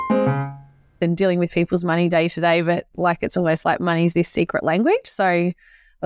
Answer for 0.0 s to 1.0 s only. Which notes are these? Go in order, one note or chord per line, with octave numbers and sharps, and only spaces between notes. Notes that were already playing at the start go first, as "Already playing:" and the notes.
Already playing: C6
G#3 C4
C#3